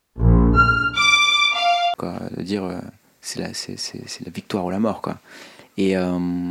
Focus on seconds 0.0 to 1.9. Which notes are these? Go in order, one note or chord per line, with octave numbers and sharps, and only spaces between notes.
A#1
F6
D6
F5